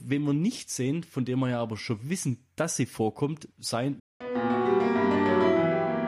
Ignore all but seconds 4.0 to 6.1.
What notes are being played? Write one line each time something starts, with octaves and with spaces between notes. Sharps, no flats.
B3
A#2
F#4
G3
A#3
G2
D4
F#3
E4
E3
G4
A#3